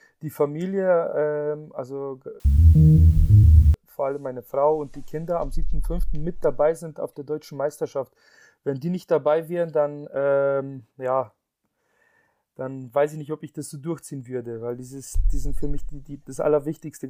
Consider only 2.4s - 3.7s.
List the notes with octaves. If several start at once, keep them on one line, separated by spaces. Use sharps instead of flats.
C#2
E2
D#3
E2
D1
G#2
D#2
C#2